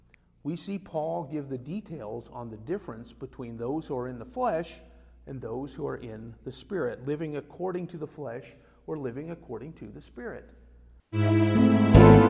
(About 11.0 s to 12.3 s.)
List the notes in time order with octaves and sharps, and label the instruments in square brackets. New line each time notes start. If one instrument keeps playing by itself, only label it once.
[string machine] G#2 E4
[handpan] A3 C4
[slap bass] G#1 [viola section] B3 F4 A4 [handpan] C#4 C5